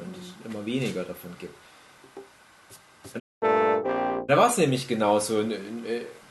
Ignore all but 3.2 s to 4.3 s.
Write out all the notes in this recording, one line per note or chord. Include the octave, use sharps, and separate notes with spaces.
G2 A#2 A3 A4
A#1 C4 G4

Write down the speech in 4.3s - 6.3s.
da war es nämlich genauso. Äh,